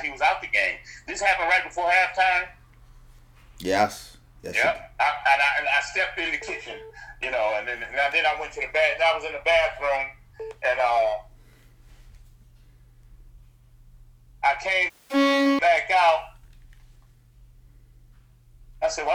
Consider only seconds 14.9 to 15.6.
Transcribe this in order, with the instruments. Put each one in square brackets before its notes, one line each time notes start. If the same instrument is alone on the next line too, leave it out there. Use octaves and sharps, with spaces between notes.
[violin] C#4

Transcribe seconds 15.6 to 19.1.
back out. I said, "Well,